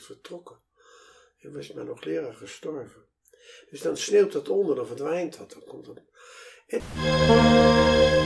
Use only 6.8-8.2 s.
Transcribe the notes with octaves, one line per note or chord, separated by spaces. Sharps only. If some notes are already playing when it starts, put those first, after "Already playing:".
D#2 C5 G#6
A#3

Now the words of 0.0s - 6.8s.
vertrokken. En was maar nog leraar gestorven. Dus dan sneeuwt dat onder, dan verdwijnt dat. Dan komt dat. En